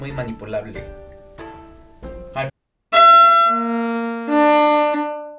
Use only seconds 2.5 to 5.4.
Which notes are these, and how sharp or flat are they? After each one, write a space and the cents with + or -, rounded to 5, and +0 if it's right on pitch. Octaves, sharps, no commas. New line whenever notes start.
E5 +40
A#3 -10
D4 +25